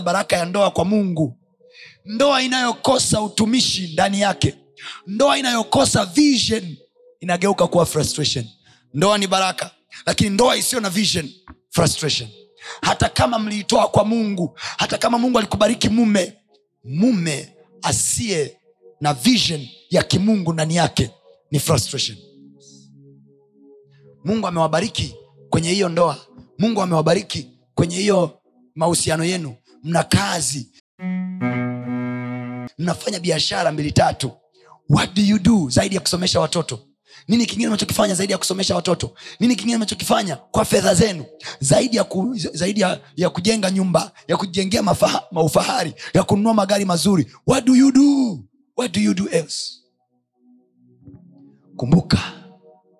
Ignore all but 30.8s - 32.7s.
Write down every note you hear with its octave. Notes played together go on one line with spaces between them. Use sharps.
F#3
B2
B2